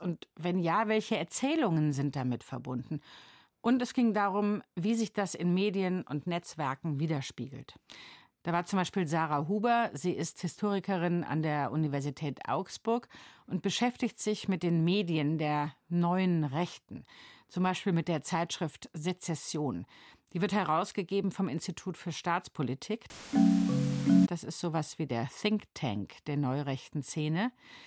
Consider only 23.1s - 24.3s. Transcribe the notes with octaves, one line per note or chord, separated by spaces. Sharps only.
F#3 A3 C#4
C#3
F#3 A3 C#4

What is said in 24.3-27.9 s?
Das ist sowas wie der Think Tank der neurechten Szene.